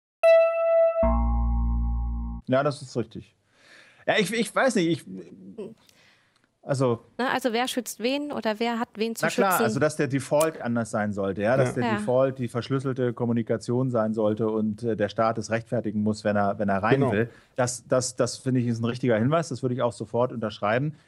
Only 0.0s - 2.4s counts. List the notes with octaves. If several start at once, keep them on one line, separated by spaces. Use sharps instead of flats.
E5
A#1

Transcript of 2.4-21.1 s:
ja, das ist richtig. Ja, ich, ich weiß nicht, ich, also, Na, also wer schützt wen oder wer hat wen zu na klar, schützen? also dass der Default anders sein sollte, ja, dass ja. der ja. Default die verschlüsselte Kommunikation sein sollte und äh, der Staat es rechtfertigen muss, wenn er, wenn er rein genau. will. Das, das, das finde ich ist ein richtiger Hinweis, das würde ich auch sofort unterschreiben.